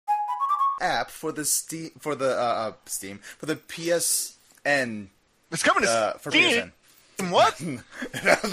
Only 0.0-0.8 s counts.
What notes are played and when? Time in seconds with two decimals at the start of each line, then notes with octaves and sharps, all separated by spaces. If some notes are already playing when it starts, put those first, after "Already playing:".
0.08 G#5
0.28 B5
0.40 C#6
0.49 D6
0.59 C#6